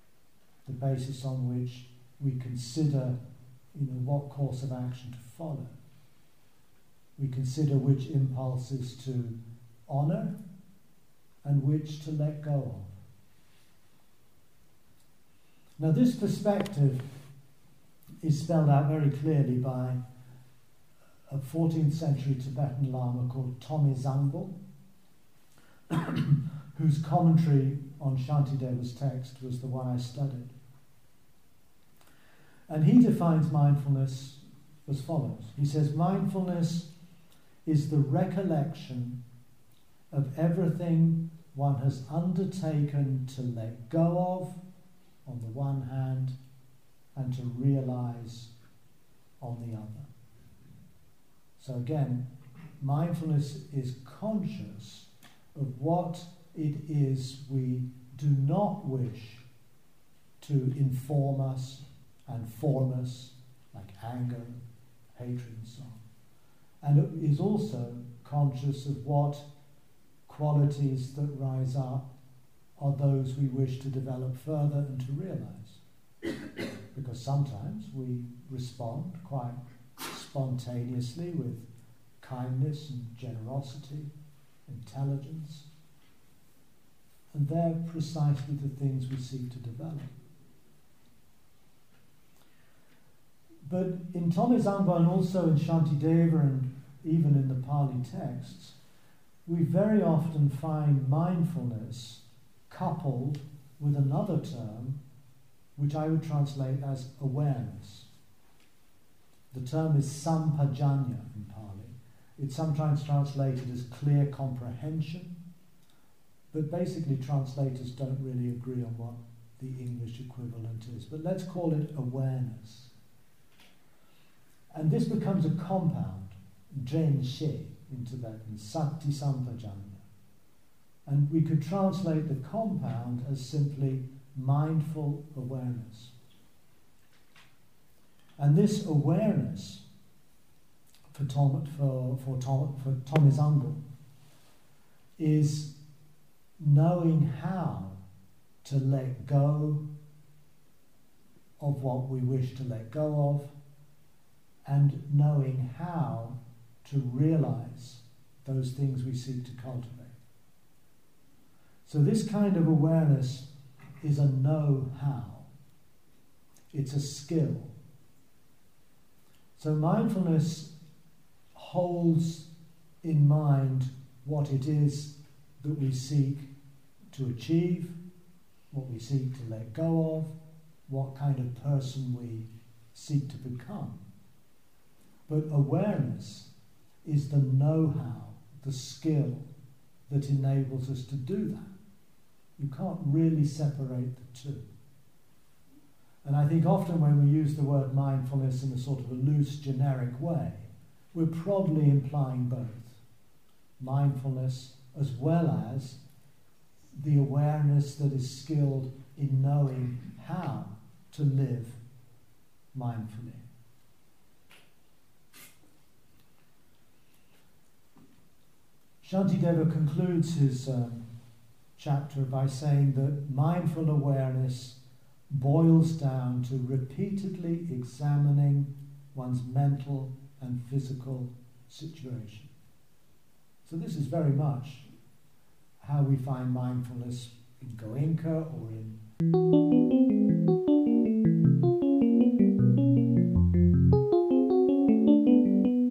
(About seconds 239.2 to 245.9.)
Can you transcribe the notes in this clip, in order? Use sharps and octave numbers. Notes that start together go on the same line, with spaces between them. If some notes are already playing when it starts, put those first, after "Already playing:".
Already playing: E3
F#4
D4
B3
C4
G#3
E3
F#4
D4
A#3
A3
E3
C3
F4
C#4
A#3
B3
G3
B2
C#4
A#3
F3
F2
F3
C3
G#4
F4
C4
F#4
C#4
A3
D4
B3
G3
B3